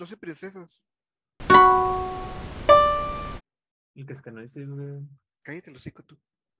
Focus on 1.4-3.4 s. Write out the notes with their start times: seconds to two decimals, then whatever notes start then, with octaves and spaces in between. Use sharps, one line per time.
1.50 F#4 B5
2.69 D5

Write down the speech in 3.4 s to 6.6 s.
El que escanea ese, güey. Cállate, lo hocico tú.